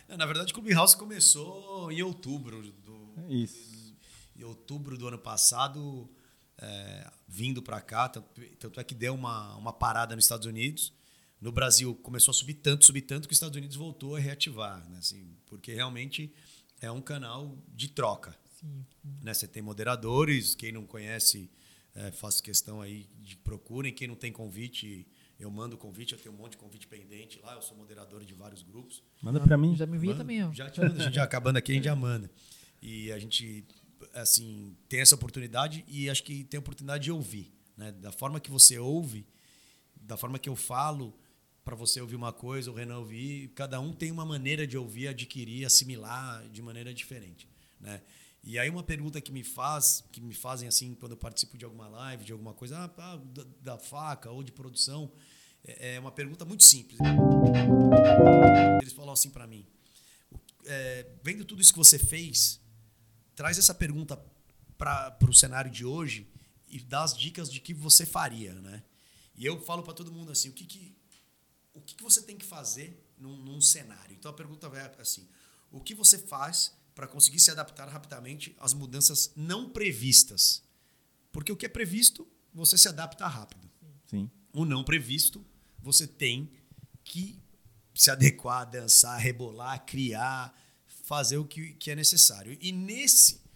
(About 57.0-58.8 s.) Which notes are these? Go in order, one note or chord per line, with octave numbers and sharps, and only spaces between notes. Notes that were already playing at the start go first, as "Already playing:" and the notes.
Already playing: D2 G5
C3 G3 D4
B2
G3 C4
G2 D#5
F5
D3 F3 B3 D4
F5
G2 F5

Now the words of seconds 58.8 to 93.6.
Eles falam assim para mim: é, vendo tudo isso que você fez, traz essa pergunta para o cenário de hoje e dar as dicas de que você faria, né? E eu falo para todo mundo assim, o que, que o que, que você tem que fazer num, num cenário? Então a pergunta vai assim, o que você faz para conseguir se adaptar rapidamente às mudanças não previstas? Porque o que é previsto, você se adapta rápido. Sim. O não previsto, você tem que se adequar, dançar, rebolar, criar, fazer o que, que é necessário. E nesse